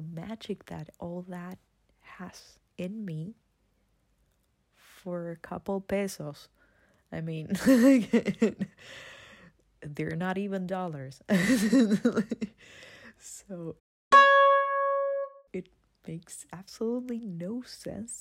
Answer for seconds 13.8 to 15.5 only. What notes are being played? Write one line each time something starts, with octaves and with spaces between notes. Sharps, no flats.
C#5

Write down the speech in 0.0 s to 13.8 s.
magic that all that has in me for a couple pesos? I mean, they're not even dollars. so